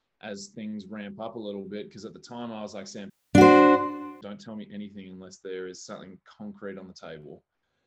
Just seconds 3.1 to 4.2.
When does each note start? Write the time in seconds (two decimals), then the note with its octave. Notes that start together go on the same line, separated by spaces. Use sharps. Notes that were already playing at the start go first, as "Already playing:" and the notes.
3.35 D4
3.38 F#4
3.41 C5